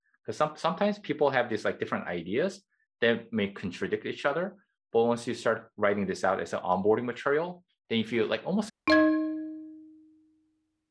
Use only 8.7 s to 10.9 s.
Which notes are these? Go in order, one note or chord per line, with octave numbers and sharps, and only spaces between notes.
D#4 D#5 G#6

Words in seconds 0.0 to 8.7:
Because some, sometimes people have these like different ideas that may contradict each other. But once you start writing this out as an onboarding material, then you like almost